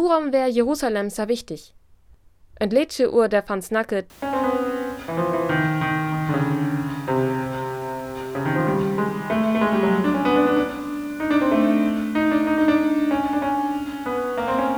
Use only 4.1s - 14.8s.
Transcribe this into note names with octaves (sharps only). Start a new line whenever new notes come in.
C#4
C4
B3
E3
F3
E3
D#3
D#3
D#3
D3
C#3
C3
C#3
D#3
F3
G3
G#3
A3
A3
G#3
G3
F#3
D4
C#4
B3
D4
D4
D4
D#4
D4
C4
A3
D#4
D4
D#4
D#4
D4
C#4
D4
C#4
B3
A#3
C4
C#4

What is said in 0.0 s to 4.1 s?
huram wär Jerusalem sa wichtig. Und letsche Uhr der fand snacket,